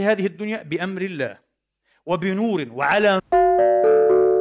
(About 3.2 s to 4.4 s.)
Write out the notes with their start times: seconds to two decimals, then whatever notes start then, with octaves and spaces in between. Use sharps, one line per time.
3.32 F#4 F5
3.59 D5
3.84 A4
4.09 F#4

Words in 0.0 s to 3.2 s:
هذه الدنيا بأمر الله وبنور وعلى